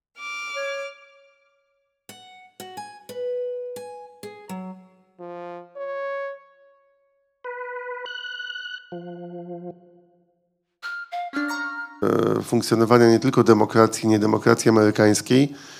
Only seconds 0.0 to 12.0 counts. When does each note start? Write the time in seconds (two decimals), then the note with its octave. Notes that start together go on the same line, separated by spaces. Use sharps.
0.18 D6 F6
0.56 C#5
2.09 F#5
2.60 F#4
2.77 G#5
3.09 B4
3.76 G#5
4.23 G#4
4.49 F#3
5.20 F3
5.76 C#5
7.44 B4
8.06 F#6
8.92 F3
10.83 F6
11.12 F5
11.33 C#4 D4 F6
11.48 A#5 C#6 A#6